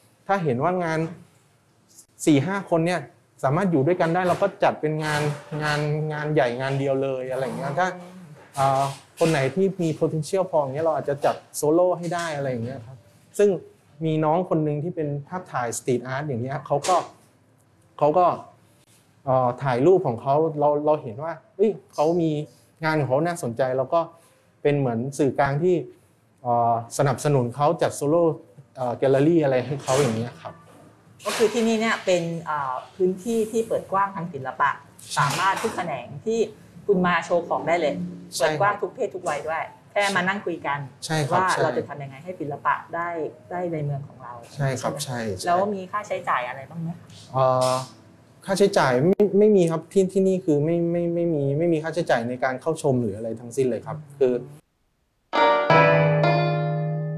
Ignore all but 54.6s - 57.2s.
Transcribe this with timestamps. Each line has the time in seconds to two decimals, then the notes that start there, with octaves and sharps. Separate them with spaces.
55.33 F#3 D4 A#4
55.70 D#3 E4 G#4 B4 D5
56.23 F4